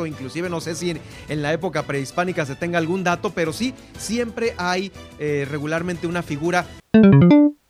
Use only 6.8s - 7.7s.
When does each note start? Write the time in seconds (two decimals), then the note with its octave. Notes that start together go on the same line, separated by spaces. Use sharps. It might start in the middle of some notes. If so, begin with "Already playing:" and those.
6.94 A3
7.03 G3
7.12 C#3
7.22 F3
7.31 D4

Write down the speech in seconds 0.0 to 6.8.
inclusive no sé si en, la época prehispánica se tenga algún dato, pero sí, siempre hay eh, regularmente una figura,